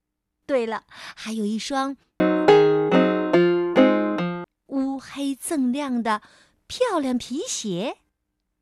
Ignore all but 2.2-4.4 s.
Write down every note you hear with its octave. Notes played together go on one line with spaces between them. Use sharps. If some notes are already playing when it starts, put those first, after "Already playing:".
Already playing: F#3 C4 D#4
D#3 G#4
F#3 C4 D#4
F3 F4
G#3 C4 D#4
F3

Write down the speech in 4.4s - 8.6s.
乌黑锃亮的。漂亮皮鞋，